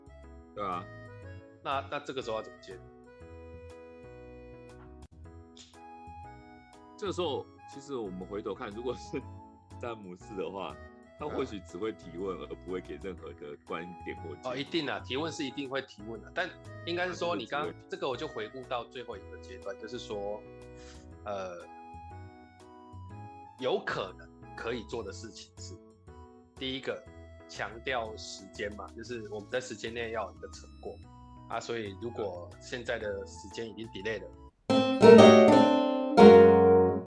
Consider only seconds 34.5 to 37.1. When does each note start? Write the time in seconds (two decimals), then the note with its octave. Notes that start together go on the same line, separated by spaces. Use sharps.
34.70 C4
35.01 G3 A3 A#4
35.18 D4 F#4 G4 C#5 D#5
35.48 C4 D4
36.17 F#2 F#3 G#3 F#4 A#4 F5